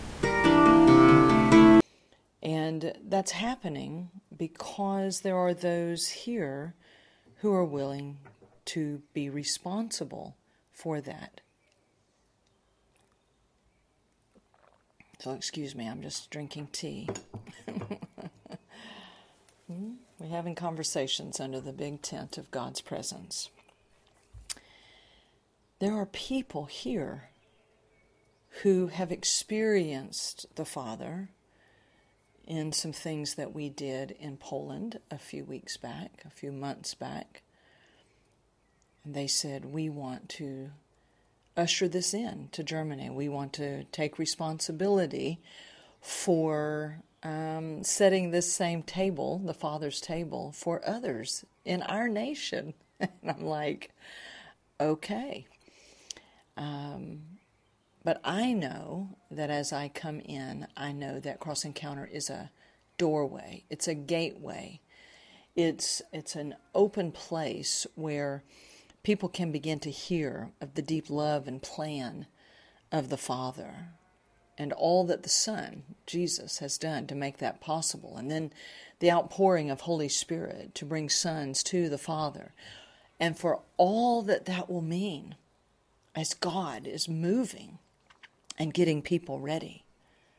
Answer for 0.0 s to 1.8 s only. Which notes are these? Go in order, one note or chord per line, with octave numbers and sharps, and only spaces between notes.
G3 A#4
E3 D4
A#3
C3
D3
A3
A3 E4